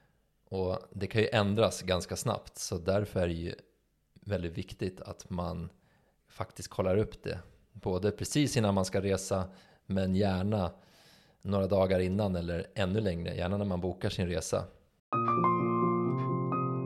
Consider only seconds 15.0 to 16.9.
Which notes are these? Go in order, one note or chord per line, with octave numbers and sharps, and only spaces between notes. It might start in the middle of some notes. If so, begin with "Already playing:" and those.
A#2 D#6
D6
F3
C6
A#2
F3
C3
F3
C3 D#6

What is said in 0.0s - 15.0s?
Och det kan ju ändras ganska snabbt så därför är det ju väldigt viktigt att man faktiskt kollar upp det. Både precis innan man ska resa men gärna några dagar innan eller ännu längre, gärna när man bokar sin resa.